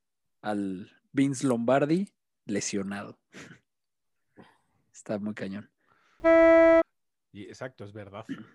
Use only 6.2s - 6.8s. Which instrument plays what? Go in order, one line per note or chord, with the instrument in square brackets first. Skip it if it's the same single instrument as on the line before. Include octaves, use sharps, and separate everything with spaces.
[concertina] E4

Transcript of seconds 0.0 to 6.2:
al Vince Lombardi lesionado. Está muy cañón.